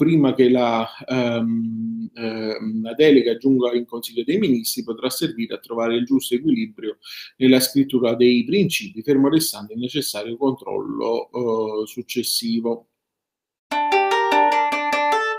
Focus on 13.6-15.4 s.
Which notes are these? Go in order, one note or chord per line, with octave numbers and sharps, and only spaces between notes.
D4
G4
A#4
D4
D4
D4
D4
A4